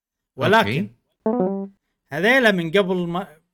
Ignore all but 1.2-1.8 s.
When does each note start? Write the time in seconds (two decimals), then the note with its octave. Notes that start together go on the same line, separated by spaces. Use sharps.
1.26 A3
1.33 B3
1.40 F#3
1.47 G3